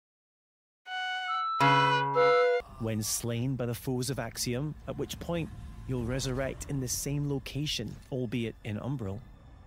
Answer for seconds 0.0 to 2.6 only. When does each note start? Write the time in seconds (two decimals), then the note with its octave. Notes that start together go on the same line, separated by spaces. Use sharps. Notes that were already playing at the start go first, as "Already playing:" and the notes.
0.88 F#5
1.28 E6
1.60 C#3 B4
2.15 B4 F5 E6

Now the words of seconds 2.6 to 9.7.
when slain by the foes of Axiom, at which point you'll resurrect in the same location, albeit in Umbral,